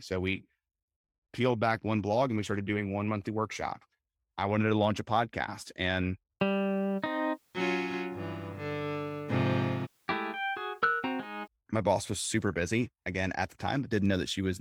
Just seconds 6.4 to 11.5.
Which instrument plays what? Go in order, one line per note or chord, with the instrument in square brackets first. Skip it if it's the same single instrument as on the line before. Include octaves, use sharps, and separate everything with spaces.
[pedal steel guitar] G3
C4 D#4
[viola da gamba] F#3 C#4 F4
G2 E3
D3
G#2 C3 F3
[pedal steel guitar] G#3 A3 E4 G4
G5
F#4 G#4
A#4 E6 F#6
C4 F#4 A#5
G#3 D#4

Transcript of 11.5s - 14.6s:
my boss was super busy again at the time, but didn't know that she was